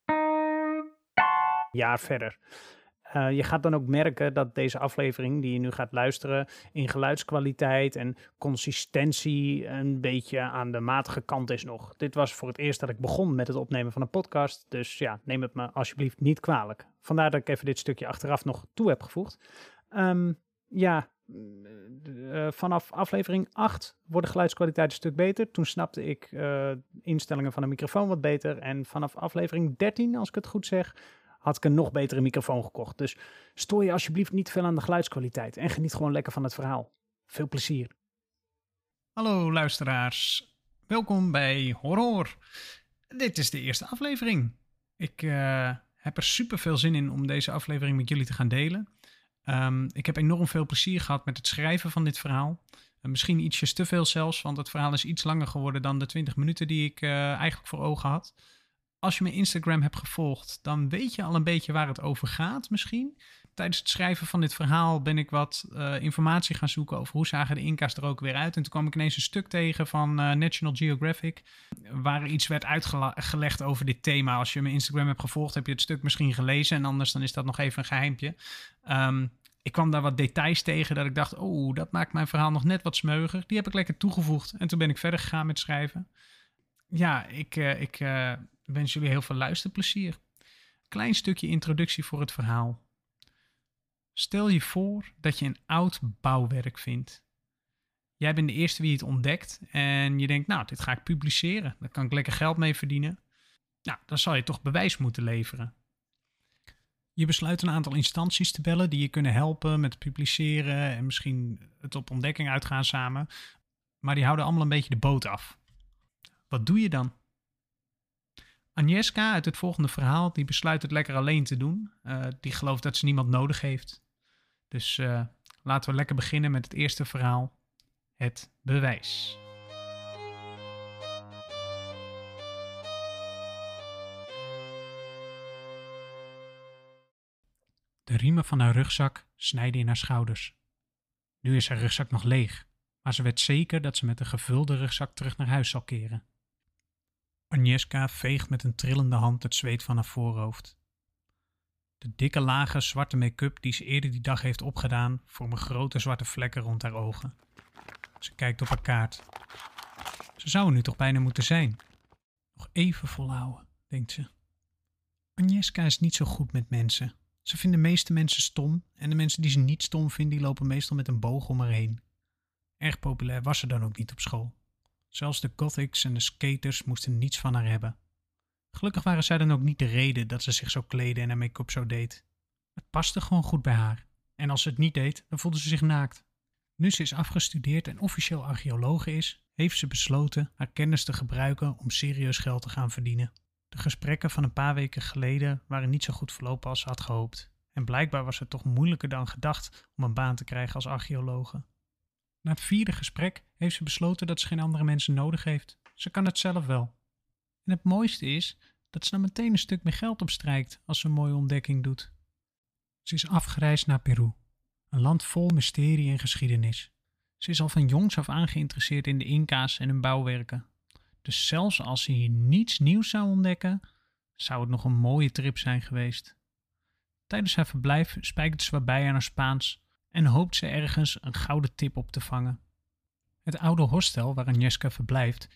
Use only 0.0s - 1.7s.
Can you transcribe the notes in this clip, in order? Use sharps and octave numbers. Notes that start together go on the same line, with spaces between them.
D#4
F#5 A5 C6 C#6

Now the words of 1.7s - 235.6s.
jaar verder. Eh, je gaat dan ook merken dat deze aflevering die je nu gaat luisteren in geluidskwaliteit en consistentie een beetje aan de matige kant is nog. Dit was voor het eerst dat ik begon met het opnemen van een podcast, dus ja, neem het me alsjeblieft niet kwalijk. Vandaar dat ik even dit stukje achteraf nog toe heb gevoegd. Ehm, ja, uh, vanaf aflevering 8 wordt de geluidskwaliteit een stuk beter. Toen snapte ik uh, instellingen van de microfoon wat beter. En vanaf aflevering 13, als ik het goed zeg, had ik een nog betere microfoon gekocht. Dus stoor je alsjeblieft niet veel aan de geluidskwaliteit en geniet gewoon lekker van het verhaal. Veel plezier. Hallo luisteraars, welkom bij Horror. Dit is de eerste aflevering. Ik uh, heb er super veel zin in om deze aflevering met jullie te gaan delen. Um, ik heb enorm veel plezier gehad met het schrijven van dit verhaal. Uh, misschien ietsjes te veel zelfs, want het verhaal is iets langer geworden dan de 20 minuten die ik uh, eigenlijk voor ogen had. Als je mijn Instagram hebt gevolgd, dan weet je al een beetje waar het over gaat misschien. Tijdens het schrijven van dit verhaal ben ik wat uh, informatie gaan zoeken over hoe zagen de Inca's er ook weer uit. En toen kwam ik ineens een stuk tegen van uh, National Geographic, waar iets werd uitgelegd over dit thema. Als je mijn Instagram hebt gevolgd, heb je het stuk misschien gelezen en anders dan is dat nog even een geheimpje. Um, ik kwam daar wat details tegen dat ik dacht, oh, dat maakt mijn verhaal nog net wat smeuiger. Die heb ik lekker toegevoegd en toen ben ik verder gegaan met schrijven. Ja, ik, uh, ik wens jullie heel veel luisterplezier. Klein stukje introductie voor het verhaal. Stel je voor dat je een oud bouwwerk vindt. Jij bent de eerste wie het ontdekt en je denkt, nou, dit ga ik publiceren. Daar kan ik lekker geld mee verdienen. Nou, dan zal je toch bewijs moeten leveren. Je besluit een aantal instanties te bellen die je kunnen helpen met publiceren en misschien het op ontdekking uitgaan samen. Maar die houden allemaal een beetje de boot af. Wat doe je dan? Agnieszka uit het volgende verhaal, die besluit het lekker alleen te doen. Uh, die gelooft dat ze niemand nodig heeft. Dus uh, laten we lekker beginnen met het eerste verhaal. Het bewijs. De riemen van haar rugzak snijden in haar schouders. Nu is haar rugzak nog leeg, maar ze weet zeker dat ze met een gevulde rugzak terug naar huis zal keren. Agnieszka veegt met een trillende hand het zweet van haar voorhoofd. De dikke lage zwarte make-up die ze eerder die dag heeft opgedaan vormen grote zwarte vlekken rond haar ogen. Ze kijkt op haar kaart. Ze zou er nu toch bijna moeten zijn. Nog even volhouden, denkt ze. Agnieszka is niet zo goed met mensen. Ze vindt de meeste mensen stom en de mensen die ze niet stom vinden, die lopen meestal met een boog om haar heen. Erg populair was ze dan ook niet op school. Zelfs de gothics en de skaters moesten niets van haar hebben. Gelukkig waren zij dan ook niet de reden dat ze zich zo kleden en haar make-up zo deed. Het paste gewoon goed bij haar. En als ze het niet deed, dan voelde ze zich naakt. Nu ze is afgestudeerd en officieel archeologe is, heeft ze besloten haar kennis te gebruiken om serieus geld te gaan verdienen. De gesprekken van een paar weken geleden waren niet zo goed verlopen als ze had gehoopt. En blijkbaar was het toch moeilijker dan gedacht om een baan te krijgen als archeologe. Na het vierde gesprek heeft ze besloten dat ze geen andere mensen nodig heeft. Ze kan het zelf wel. En het mooiste is dat ze dan meteen een stuk meer geld opstrijkt als ze een mooie ontdekking doet. Ze is afgereisd naar Peru, een land vol mysterie en geschiedenis. Ze is al van jongs af aan geïnteresseerd in de Inca's en hun bouwwerken. Dus zelfs als ze hier niets nieuws zou ontdekken, zou het nog een mooie trip zijn geweest. Tijdens haar verblijf spijkert ze wat aan haar Spaans en hoopt ze ergens een gouden tip op te vangen. Het oude hostel waar Agnieszka verblijft